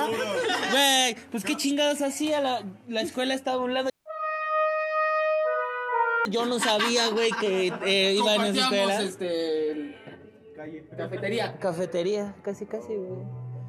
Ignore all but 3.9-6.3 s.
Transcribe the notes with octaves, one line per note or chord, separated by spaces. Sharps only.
D#5
B4
A#4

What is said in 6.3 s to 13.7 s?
Yo no sabía, güey, que eh, iba en esa escuela. Este... Cafetería. Cafetería, casi, casi, güey.